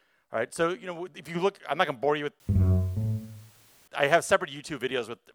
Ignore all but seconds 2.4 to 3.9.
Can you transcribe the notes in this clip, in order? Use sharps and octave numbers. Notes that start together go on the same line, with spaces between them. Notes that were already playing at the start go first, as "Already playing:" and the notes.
G2
F#2
A2